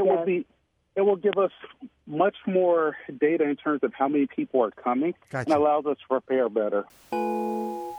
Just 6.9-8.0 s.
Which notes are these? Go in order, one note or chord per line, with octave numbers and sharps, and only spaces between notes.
A3 F4 B4 G#5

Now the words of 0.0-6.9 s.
will be. It will give us much more data in terms of how many people are coming Gotcha. and allows us to prepare better.